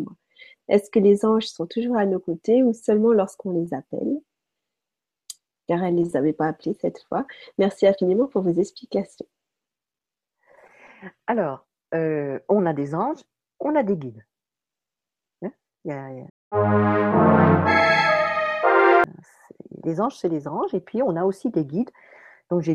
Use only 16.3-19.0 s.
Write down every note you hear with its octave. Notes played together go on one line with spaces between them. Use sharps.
G#2 G#3
F#2 D#3 F3 A3
E5 G#5 A5 G#6 C7 C#7
D#5
F4 G4 A#4 C5 F5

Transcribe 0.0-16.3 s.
moi. Est-ce que les anges sont toujours à nos côtés ou seulement lorsqu'on les appelle? Car elle ne les avait pas appelés cette fois. Merci infiniment pour vos explications. Alors, euh, on a des anges, on a des guides. Hein?